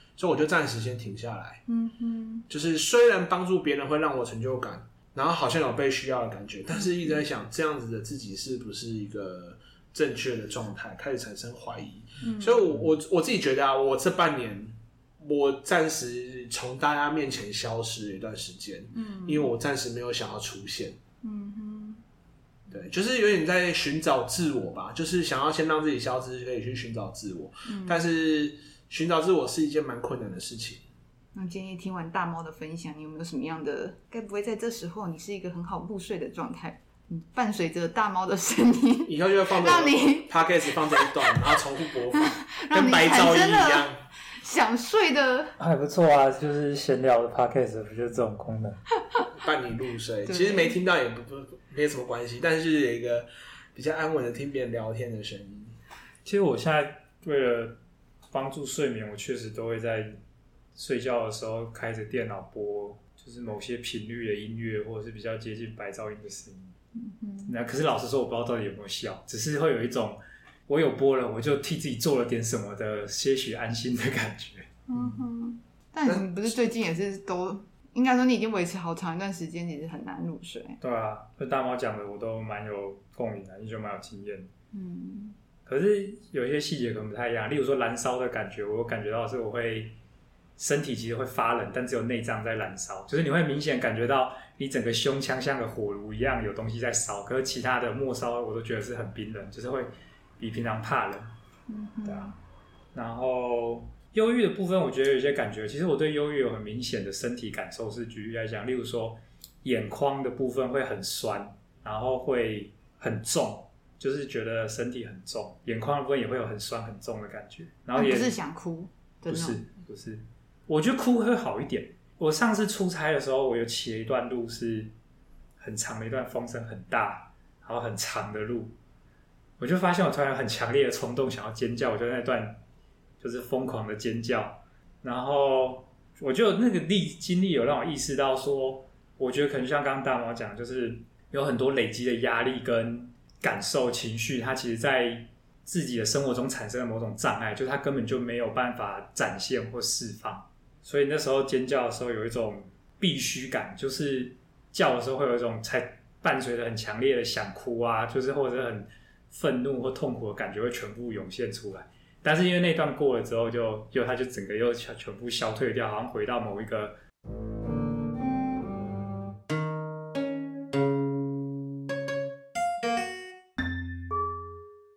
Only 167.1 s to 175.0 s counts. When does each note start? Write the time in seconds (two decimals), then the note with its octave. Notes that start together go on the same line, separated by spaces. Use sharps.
167.24 A1 A2
167.63 D3 A#3
168.16 G1 D2 C4
168.65 G#2 G3
169.49 D#3
170.15 C#4
170.73 C#3
171.89 C#5
172.08 C#5
172.55 F5
172.83 A#3
172.97 F#4
173.58 F2 C4 A6
174.11 G#4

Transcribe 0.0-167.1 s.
所以我就暂时先停下来。嗯嗯，就是虽然帮助别人会让我成就感，然后好像有被需要的感觉，但是一直在想这样子的自己是不是一个。正确的状态开始产生怀疑，嗯、所以我，我我我自己觉得啊，我这半年我暂时从大家面前消失了一段时间，嗯，因为我暂时没有想要出现，嗯哼，对，就是有点在寻找自我吧，就是想要先让自己消失，可以去寻找自我，嗯，但是寻找自我是一件蛮困难的事情。那今天听完大猫的分享，你有没有什么样的？该不会在这时候你是一个很好入睡的状态？伴随着大猫的声音，以后就会放这让你 Podcast 放这一段，然后重复播放，跟白噪音一样。想睡的还不错啊，就是闲聊的 Podcast 不就是这种功能，伴你入睡。其实没听到也不不没什么关系，但是有一个比较安稳的听别人聊天的声音。其实我现在为了帮助睡眠，我确实都会在睡觉的时候开着电脑播，就是某些频率的音乐，或者是比较接近白噪音的声音。那可是老实说，我不知道到底有没有效，只是会有一种我有播了，我就替自己做了点什么的些许安心的感觉。嗯哼，但你不是最近也是都应该说你已经维持好长一段时间，你是很难入睡。对啊，那大猫讲的我都蛮有共鸣的，你就蛮有经验。嗯，可是有一些细节可能不太一样，例如说燃烧的感觉，我感觉到是我会。身体其实会发冷，但只有内脏在燃烧，就是你会明显感觉到你整个胸腔像个火炉一样有东西在烧，可是其他的末梢我都觉得是很冰冷，就是会比平常怕冷。嗯，对啊。然后忧郁的部分，我觉得有些感觉，其实我对忧郁有很明显的身体感受，是举例来讲，例如说眼眶的部分会很酸，然后会很重，就是觉得身体很重，眼眶的部分也会有很酸很重的感觉，然后也不是想哭，不是不是。我觉得哭会好一点。我上次出差的时候，我有骑了一段路，是很长的一段，风声很大，然后很长的路。我就发现我突然有很强烈的冲动，想要尖叫。我就那段就是疯狂的尖叫，然后我就那个历经历有让我意识到说，我觉得可能像刚刚大毛讲，就是有很多累积的压力跟感受情绪，它其实在自己的生活中产生了某种障碍，就它根本就没有办法展现或释放。所以那时候尖叫的时候有一种必须感，就是叫的时候会有一种才伴随着很强烈的想哭啊，就是或者很愤怒或痛苦的感觉会全部涌现出来。但是因为那段过了之后就，就又他就整个又全全部消退掉，好像回到某一个